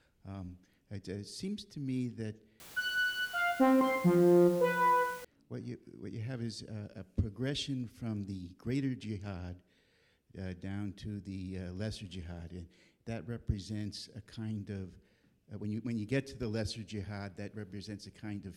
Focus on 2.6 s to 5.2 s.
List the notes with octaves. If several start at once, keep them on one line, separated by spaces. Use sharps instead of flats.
F#6
F5
C4
C6
F3
B4